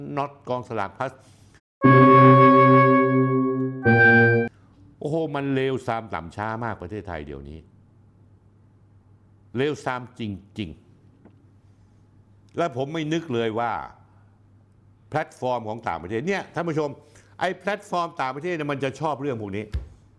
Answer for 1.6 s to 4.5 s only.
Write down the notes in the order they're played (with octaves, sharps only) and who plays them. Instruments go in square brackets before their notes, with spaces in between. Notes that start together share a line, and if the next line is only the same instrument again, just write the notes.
[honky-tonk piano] C3 [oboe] C#5
[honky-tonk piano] A#2 [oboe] G5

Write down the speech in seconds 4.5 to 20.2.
โอ้โหมันเลวซามต่ำช้ามากประเทศไทยเดี๋ยวนี้เลวซามจริง ๆและผมไม่นึกเลยว่าแพลตฟอร์มของต่างประเทศเนี่ยท่านผู้ชมไอ้แพลตฟอร์มต่างประเทศเนี่ยมันจะชอบเรื่องพวกนี้